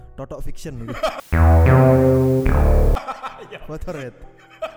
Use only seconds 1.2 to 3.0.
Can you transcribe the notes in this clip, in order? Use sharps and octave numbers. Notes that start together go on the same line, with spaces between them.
E2
C3
D1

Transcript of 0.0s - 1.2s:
Totok fiction.